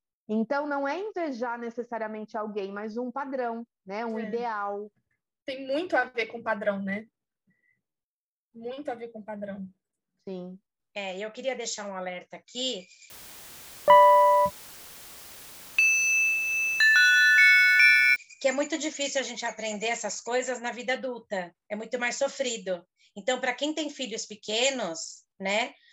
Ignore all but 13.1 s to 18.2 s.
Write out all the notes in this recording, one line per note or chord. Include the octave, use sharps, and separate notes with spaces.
D5 B5
E7
A6
F#6
C#7
D7